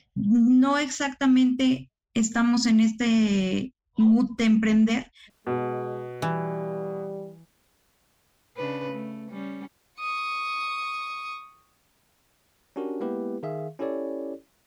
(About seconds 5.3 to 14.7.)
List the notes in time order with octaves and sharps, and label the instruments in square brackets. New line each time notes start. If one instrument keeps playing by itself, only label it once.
[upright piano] B2 [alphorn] G#3
[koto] E3 [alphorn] G3
[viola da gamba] C#3 D4 B4
A3
G3 C#4
[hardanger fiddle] C#6 D#6
[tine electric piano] C#4 D4 F#4 G4 A#4
G#3 A#3 B3 E4 G4 B4
D#3 G#4 E5 F5
C#4 E4 G4 A4 C#5 D5